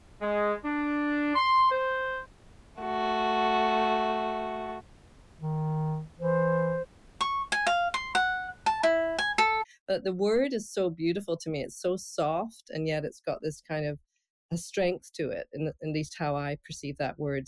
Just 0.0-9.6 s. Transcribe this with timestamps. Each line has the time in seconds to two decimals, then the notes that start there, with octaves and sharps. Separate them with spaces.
0.21 G#3
0.65 D4
1.35 C6
1.71 C5
2.81 A3 F#4
5.41 D#3
6.19 E3 C5
7.21 C#6
7.52 G#5
7.67 F5
7.94 C6
8.15 F#5
8.66 A5
8.83 E4
9.19 G#5
9.38 A4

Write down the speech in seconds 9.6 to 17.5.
But the word is so beautiful to me. It's so soft, and yet it's got this kind of a strength to it, in, at least how I perceive that word.